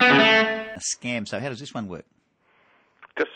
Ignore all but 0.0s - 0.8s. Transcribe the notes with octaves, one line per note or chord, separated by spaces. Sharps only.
B3
C#3
A3